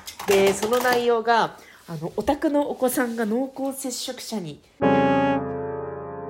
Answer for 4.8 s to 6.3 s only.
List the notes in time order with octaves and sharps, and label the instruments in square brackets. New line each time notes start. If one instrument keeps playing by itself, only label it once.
[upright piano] F2 C#3 G3 C4 [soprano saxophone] C#4